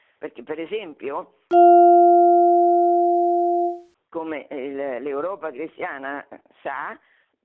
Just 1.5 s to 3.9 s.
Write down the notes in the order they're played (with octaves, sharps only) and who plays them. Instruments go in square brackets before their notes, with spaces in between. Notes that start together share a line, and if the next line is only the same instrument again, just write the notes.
[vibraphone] F4 F5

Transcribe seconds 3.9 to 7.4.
come l'Europa cristiana sa,